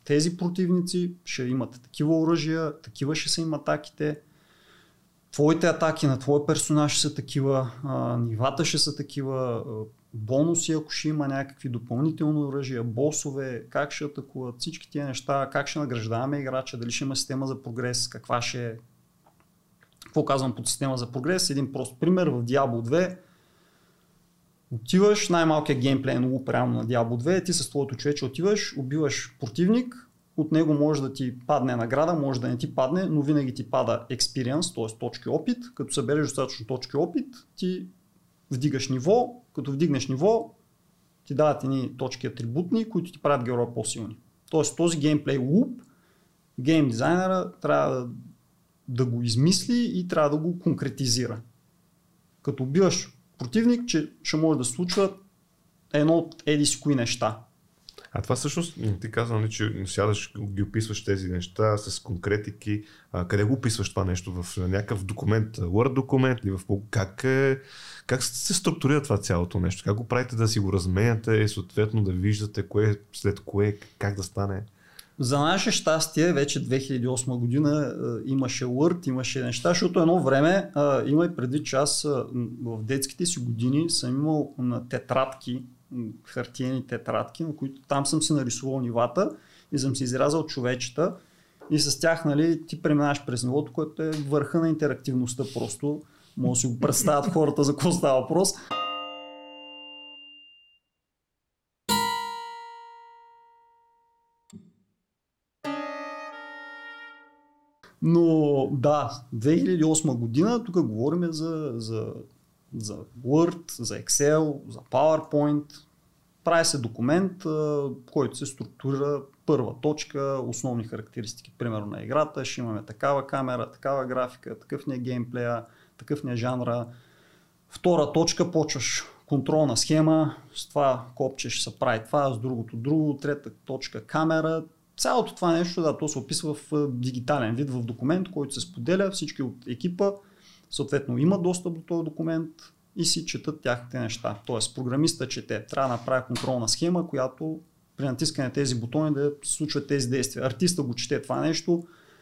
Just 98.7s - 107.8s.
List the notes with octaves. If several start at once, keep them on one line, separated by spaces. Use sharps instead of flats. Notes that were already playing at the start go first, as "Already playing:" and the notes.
D4 C5 D#5 F5 D#6 F7
A#4 B5
C#4 D4 D#5
A#4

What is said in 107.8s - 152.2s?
Но да, 2008 година, тук говорим за, за, за Word, за Excel, за PowerPoint. Прави се документ, който се структурира първа точка, основни характеристики, примерно на играта, ще имаме такава камера, такава графика, такъв ни е геймплея, такъв ни е жанра. Втора точка, почваш контролна схема, с това копче ще се прави това, с другото друго, трета точка камера. Цялото това нещо, да, то се описва в а, дигитален вид, в документ, който се споделя, всички от екипа съответно имат достъп до този документ и си четат тяхните неща. Тоест програмиста чете, трябва да направи контролна схема, която при натискане на тези бутони да се случват тези действия. Артиста го чете това нещо,